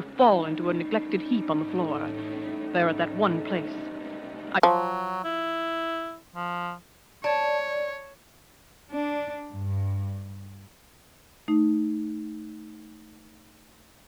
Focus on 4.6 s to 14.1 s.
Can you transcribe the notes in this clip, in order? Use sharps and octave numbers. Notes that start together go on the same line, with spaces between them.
F3 F#3
E4
F3
C#5 D5 A5
D4
G2
A3 D#4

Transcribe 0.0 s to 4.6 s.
to fall into a neglected heap on the floor. There at that one place. I